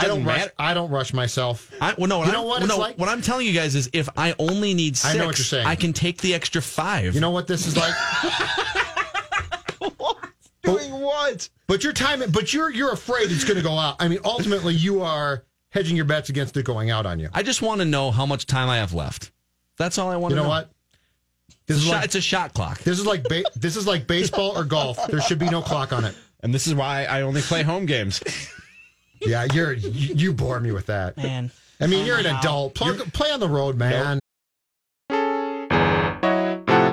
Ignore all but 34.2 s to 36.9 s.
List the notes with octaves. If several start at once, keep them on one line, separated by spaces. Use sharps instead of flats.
C#4 G#4 A4
G1 E2 G#4
F#3 E4 F#4 C#5 D#5
A2 C3 F3 A4 F#5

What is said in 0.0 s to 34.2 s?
I don't Doesn't rush. matter. I don't rush myself. I, well, no, You I'm, know what well, it's no, like? what I'm telling you guys is, if I only need six, I know what you're saying. I can take the extra five. You know what this is like? Doing what? But you're timing. But you're you're afraid it's going to go out. I mean, ultimately, you are hedging your bets against it going out on you. I just want to know how much time I have left. That's all I want You know know. what? This It's, is a shot, like it's a shot clock. this is like ba- this is like baseball or golf. There should be no clock on it. And this is why I only play home games. Yeah, you're you, you bore me with that. Man, I mean, you're an adult. Play, play on the road, man.